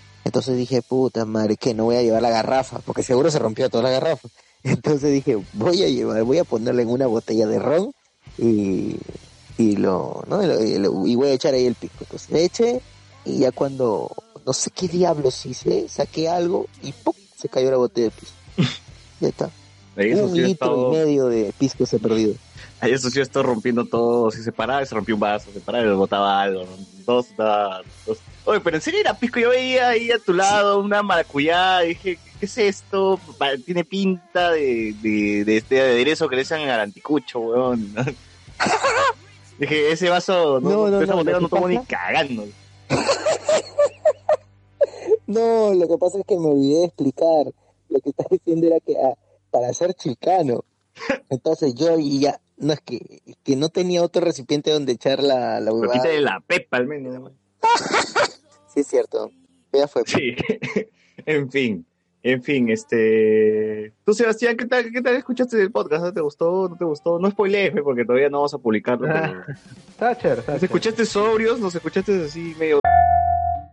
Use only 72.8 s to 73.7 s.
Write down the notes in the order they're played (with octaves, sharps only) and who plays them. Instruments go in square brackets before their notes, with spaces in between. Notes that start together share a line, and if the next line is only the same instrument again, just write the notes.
[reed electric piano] E2 F5 F#5 A6